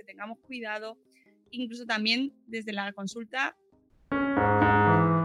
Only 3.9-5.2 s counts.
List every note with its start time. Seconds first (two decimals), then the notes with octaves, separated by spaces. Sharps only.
4.12 C#4
4.37 G#2
4.62 G#2
4.87 E3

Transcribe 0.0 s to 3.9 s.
tengamos cuidado. Incluso también desde la consulta,